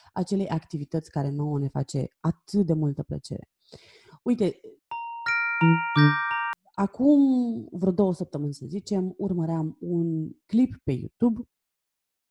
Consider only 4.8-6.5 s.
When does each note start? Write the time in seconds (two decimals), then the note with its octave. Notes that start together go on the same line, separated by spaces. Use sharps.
4.91 A#5
5.26 F6 A#6 D7
5.61 E3 A#5
5.96 D3 D6 G6 A#6
6.31 A#5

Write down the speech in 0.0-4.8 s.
acelei activități care nouă ne face atât de multă plăcere. Uite,